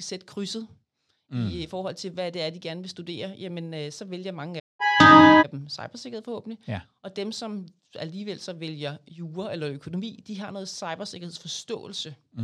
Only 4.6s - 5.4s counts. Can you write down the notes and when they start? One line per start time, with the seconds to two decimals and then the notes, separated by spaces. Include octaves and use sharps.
4.81 G#5 B5
5.00 D#4